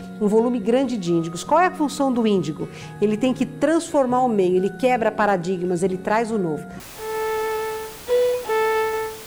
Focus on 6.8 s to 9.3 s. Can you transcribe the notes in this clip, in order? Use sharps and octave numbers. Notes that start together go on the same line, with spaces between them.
A4
B4
A4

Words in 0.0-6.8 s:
um volume grande de índigos. Qual é a função do índigo? Ele tem que transformar o meio, ele quebra paradigmas, ele traz o novo,